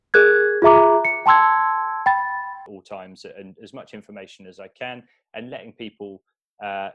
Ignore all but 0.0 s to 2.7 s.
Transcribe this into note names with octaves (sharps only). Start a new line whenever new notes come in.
G#4 A#4 F#6 G#6
F4 G#4 E5 A#5 D6
C#7
G5 A5 C6 E6 G#6
G5 B5 A6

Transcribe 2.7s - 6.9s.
all times and as much information as I can, and letting people uh,